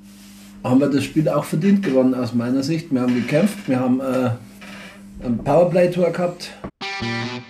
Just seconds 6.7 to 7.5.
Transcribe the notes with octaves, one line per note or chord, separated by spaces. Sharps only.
G3
A#2 G3
B2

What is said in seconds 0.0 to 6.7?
haben wir das Spiel auch verdient gewonnen aus meiner Sicht. Wir haben gekämpft, wir haben äh, ein Powerplay-Tor gehabt,